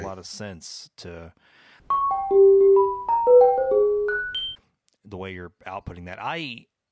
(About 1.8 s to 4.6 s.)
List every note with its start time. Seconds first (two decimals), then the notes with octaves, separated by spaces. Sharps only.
1.90 C#6
2.11 G5
2.31 G4
2.61 G4
2.76 B5
3.09 A#5
3.27 B4
3.41 G5
3.58 C5
3.71 G#4
4.08 F#6
4.35 G7